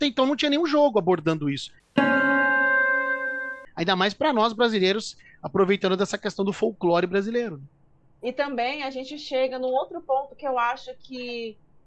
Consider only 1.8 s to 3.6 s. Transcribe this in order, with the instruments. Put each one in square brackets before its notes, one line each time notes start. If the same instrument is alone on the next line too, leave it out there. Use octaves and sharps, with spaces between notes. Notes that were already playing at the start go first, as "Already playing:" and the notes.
[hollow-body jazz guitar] C#4 [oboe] C5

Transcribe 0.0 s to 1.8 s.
então não tinha nenhum jogo abordando isso.